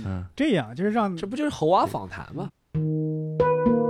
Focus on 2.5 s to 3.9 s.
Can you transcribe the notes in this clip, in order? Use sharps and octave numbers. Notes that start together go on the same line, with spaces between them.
D#3
B4
A#3